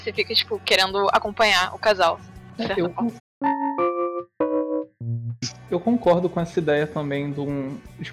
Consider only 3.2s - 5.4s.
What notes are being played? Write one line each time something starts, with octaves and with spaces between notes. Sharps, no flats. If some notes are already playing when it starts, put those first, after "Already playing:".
C#4 A5 A#5
F4 C5 D6
D#4 B4 C#5
A#2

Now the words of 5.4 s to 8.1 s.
eu concordo com essa ideia também de, um, de